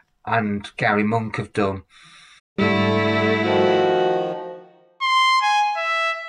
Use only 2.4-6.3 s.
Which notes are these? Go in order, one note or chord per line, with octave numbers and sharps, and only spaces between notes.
G#2 D3 G3 A3 E4
D#3 F3 F#4
C6
G#5
E5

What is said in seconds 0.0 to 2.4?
and Gary Monk have done.